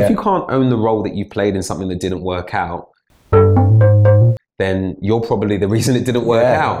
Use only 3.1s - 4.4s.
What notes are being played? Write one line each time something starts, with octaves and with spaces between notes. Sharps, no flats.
G2 A4
C4
A2
G#2 C5
C5
A#2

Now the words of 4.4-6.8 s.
then you're probably the reason it didn't work Yeah, out.